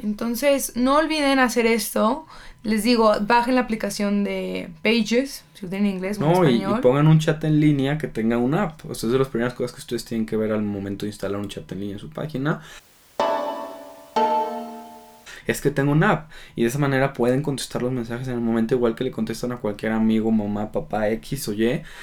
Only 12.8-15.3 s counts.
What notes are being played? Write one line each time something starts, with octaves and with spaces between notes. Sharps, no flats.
C#4 D4 E4
A#3 D#4 A4